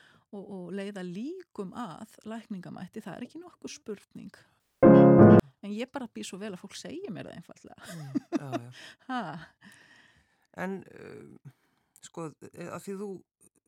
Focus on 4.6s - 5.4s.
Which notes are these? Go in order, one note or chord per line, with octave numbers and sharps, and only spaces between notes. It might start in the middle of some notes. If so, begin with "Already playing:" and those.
C#3 F3 G#3 C5
A2 F3 G#3 B3